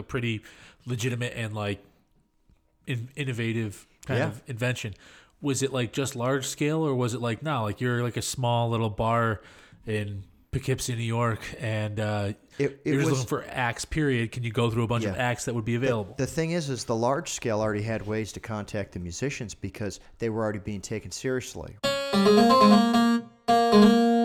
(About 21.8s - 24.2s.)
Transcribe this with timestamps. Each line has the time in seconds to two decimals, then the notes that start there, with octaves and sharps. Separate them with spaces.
21.84 C#4
22.13 G3
22.26 G#3
22.37 A#3
22.50 C4
22.61 G#3
22.71 A#3
22.94 A#3
23.48 A#3
23.72 G#3
23.82 A#3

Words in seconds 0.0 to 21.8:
a pretty legitimate and like in, innovative kind Yeah. of invention. Was it like just large scale, or was it like no, like you're like a small little bar in Poughkeepsie, New York, and uh, It- it you're just was- looking for acts. Period. Can you go through a bunch of acts that would be available? The thing is, is the large scale already had ways to contact the musicians because they were already being taken seriously,